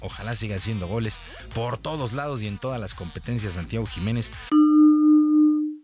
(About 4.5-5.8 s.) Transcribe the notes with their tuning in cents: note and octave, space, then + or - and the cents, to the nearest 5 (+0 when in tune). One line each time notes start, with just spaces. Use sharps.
D#4 -45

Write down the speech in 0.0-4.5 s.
Ojalá siga haciendo goles por todos lados y en todas las competencias. Santiago Jiménez